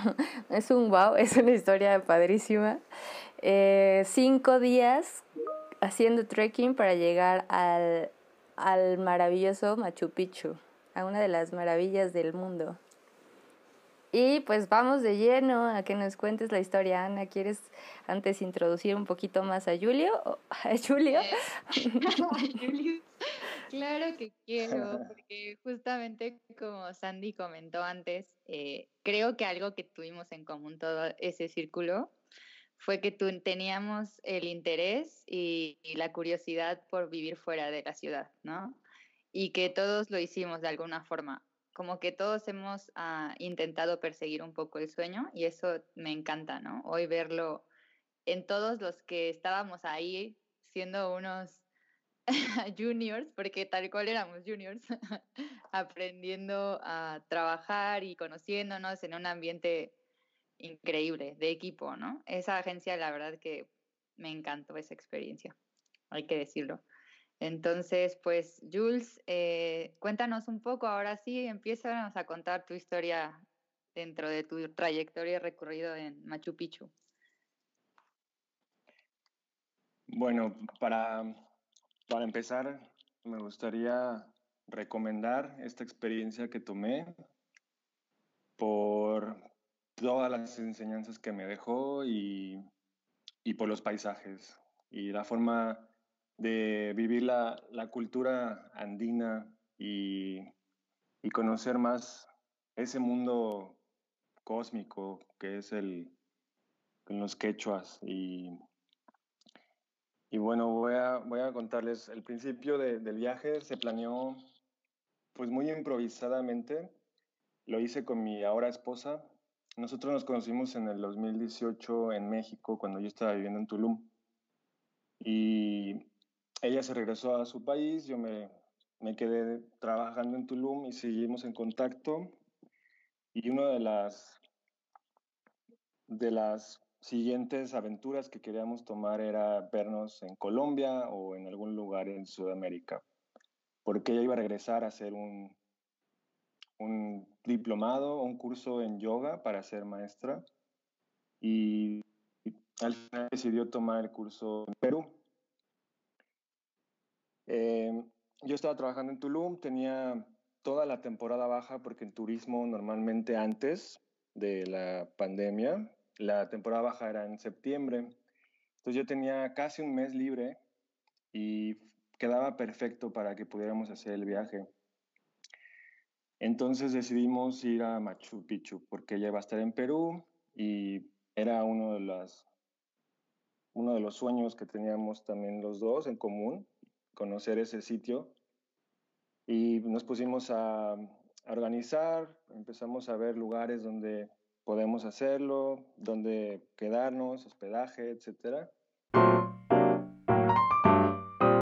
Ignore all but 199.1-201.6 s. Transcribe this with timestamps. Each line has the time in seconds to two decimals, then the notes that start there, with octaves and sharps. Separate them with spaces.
199.14 A#2 F#3 A3 C4 C6
199.70 C3 F#3 A#3 D4
200.28 A2 F#3 A#3
200.49 A#5
200.56 C6
200.71 D6
200.84 G2 F#3 A3 D6
201.40 A#2 G3 C4 D#6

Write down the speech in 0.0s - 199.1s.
es un wow, es una historia padrísima. Eh, cinco días haciendo trekking para llegar al, al maravilloso Machu Picchu, a una de las maravillas del mundo. Y pues vamos de lleno a que nos cuentes la historia. Ana, ¿quieres antes introducir un poquito más a Julio? ¿A Julio? Claro que quiero, porque justamente como Sandy comentó antes, eh, creo que algo que tuvimos en común todo ese círculo fue que teníamos el interés y, la curiosidad por vivir fuera de la ciudad, ¿no? Y que todos lo hicimos de alguna forma como que todos hemos ah, intentado perseguir un poco el sueño y eso me encanta, ¿no? Hoy verlo en todos los que estábamos ahí siendo unos juniors, porque tal cual éramos juniors, aprendiendo a trabajar y conociéndonos en un ambiente increíble de equipo, ¿no? Esa agencia, la verdad que me encantó esa experiencia, hay que decirlo. Entonces, pues, Jules, eh, cuéntanos un poco, ahora sí, empieza a contar tu historia dentro de tu trayectoria y recorrido en Machu Picchu. Bueno, para, para empezar, me gustaría recomendar esta experiencia que tomé por todas las enseñanzas que me dejó y, y por los paisajes y la forma de vivir la, cultura andina y, conocer más ese mundo cósmico que es el los quechuas y, y bueno voy a, voy a contarles el principio del viaje se planeó pues muy improvisadamente lo hice con mi ahora esposa nosotros nos conocimos en el 2018 en México cuando yo estaba viviendo en Tulum y ella se regresó a su país, yo me, me quedé trabajando en Tulum y seguimos en contacto. Y una de las, de las siguientes aventuras que queríamos tomar era vernos en Colombia o en algún lugar en Sudamérica, porque ella iba a regresar a hacer un, un diplomado, un curso en yoga para ser maestra y al final decidió tomar el curso en Perú. Eh, yo estaba trabajando en Tulum, tenía toda la temporada baja porque en turismo normalmente antes de la pandemia, la temporada baja era en septiembre. Entonces yo tenía casi un mes libre y quedaba perfecto para que pudiéramos hacer el viaje. Entonces decidimos ir a Machu Picchu porque ella iba a estar en Perú y era uno de, las, uno de los sueños que teníamos también los dos en común conocer ese sitio. Y nos pusimos a, organizar, empezamos a ver lugares donde podemos hacerlo, donde quedarnos, hospedaje, etc.